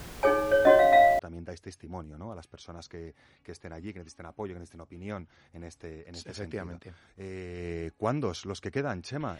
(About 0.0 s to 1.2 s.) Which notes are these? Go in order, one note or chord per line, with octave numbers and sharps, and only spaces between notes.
D#4 G#4 C#5 G#5
C#5
C#4 F#4 C#5 D#5
F5
F5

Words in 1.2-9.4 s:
también dais testimonio ¿no? a las personas que, estén allí, que necesiten apoyo, que necesiten opinión en este, en este Efectivamente. Eh, ¿Cuándos los que quedan, Chema?